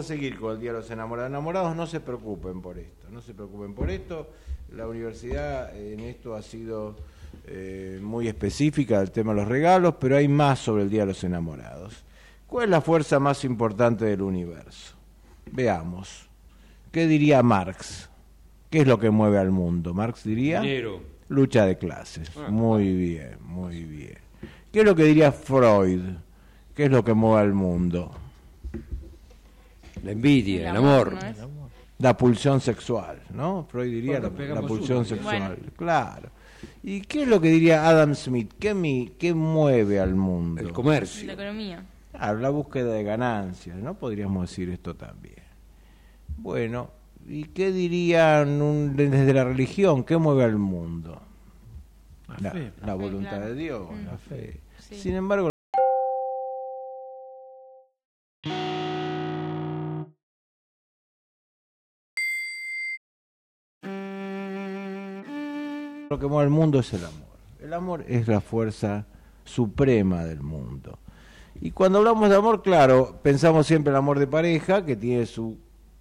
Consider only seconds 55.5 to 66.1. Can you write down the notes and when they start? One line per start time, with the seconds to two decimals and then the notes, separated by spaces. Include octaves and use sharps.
55.74 C5 G5
58.46 D#3 F#4
62.17 C7
63.83 G3
65.26 D4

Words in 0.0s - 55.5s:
seguir con el Día de los Enamorados. Enamorados no se preocupen por esto, no se preocupen por esto. La universidad en esto ha sido eh, muy específica del tema de los regalos, pero hay más sobre el Día de los Enamorados. ¿Cuál es la fuerza más importante del universo? Veamos. ¿Qué diría Marx? ¿Qué es lo que mueve al mundo? Marx diría... Dinero. Lucha de clases. Ah. Muy bien, muy bien. ¿Qué es lo que diría Freud? ¿Qué es lo que mueve al mundo? La envidia, el, El amor. amor, ¿no es? La pulsión sexual, ¿no? Freud diría Bueno, la- pulsión uno. sexual. Bueno. Claro. ¿Y qué es lo que diría Adam Smith? ¿Qué, mi, qué mueve al mundo? El comercio. La economía. Claro, la búsqueda de ganancias, ¿no? Podríamos decir esto también. Bueno, ¿y qué dirían un- desde la religión? ¿Qué mueve al mundo? La, fe. la fe, voluntad claro. de Dios, Mm. la fe. Sí. Sin embargo,